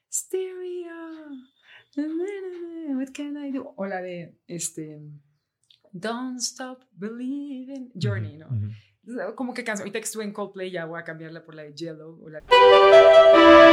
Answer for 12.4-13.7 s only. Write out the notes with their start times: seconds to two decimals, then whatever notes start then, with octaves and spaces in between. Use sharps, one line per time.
12.52 G4 B4
12.72 D5
12.92 E5
13.13 E5
13.33 E4 D5